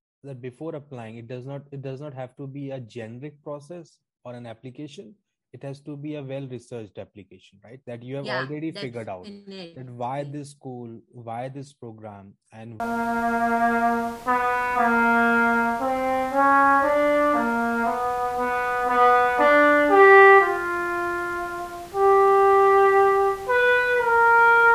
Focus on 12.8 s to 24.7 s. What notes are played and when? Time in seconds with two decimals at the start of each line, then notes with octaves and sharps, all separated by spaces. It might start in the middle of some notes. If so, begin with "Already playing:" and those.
Already playing: A#3
14.27 B3
14.78 A#3
15.80 C4
16.32 C#4
16.83 D4
17.34 A#3
17.85 B3
18.37 B3
18.88 B3
19.39 D4
19.90 G4
20.41 F4
21.94 G4
23.48 B4
24.00 A#4